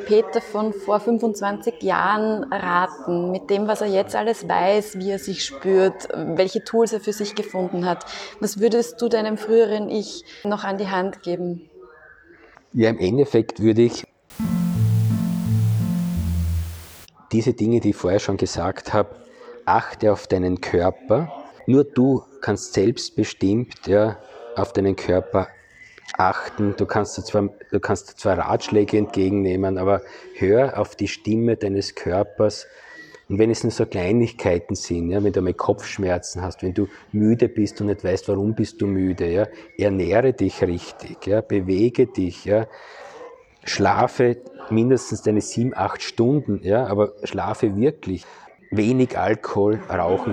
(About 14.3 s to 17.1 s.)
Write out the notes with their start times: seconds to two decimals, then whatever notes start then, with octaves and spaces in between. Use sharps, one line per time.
14.40 F3 A3
14.75 A2
15.10 F3 A3
15.46 A2
15.80 F3 A3
16.16 E2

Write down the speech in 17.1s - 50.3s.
diese Dinge, die ich vorher schon gesagt habe, achte auf deinen Körper. Nur du kannst selbstbestimmt ja, auf deinen Körper achten. Du kannst zwar, du kannst zwar Ratschläge entgegennehmen, aber hör auf die Stimme deines Körpers. Und wenn es nur so Kleinigkeiten sind, ja, wenn du mal Kopfschmerzen hast, wenn du müde bist und nicht weißt, warum bist du müde, ja, ernähre dich richtig, ja, bewege dich, ja, schlafe mindestens deine sieben, acht Stunden, ja, aber schlafe wirklich. Wenig Alkohol, Rauchen